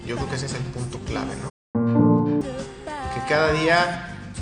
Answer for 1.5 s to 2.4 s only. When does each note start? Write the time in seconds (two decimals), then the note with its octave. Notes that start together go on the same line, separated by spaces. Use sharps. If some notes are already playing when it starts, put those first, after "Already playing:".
1.75 A#2
1.95 F3 A3 D4
2.14 D3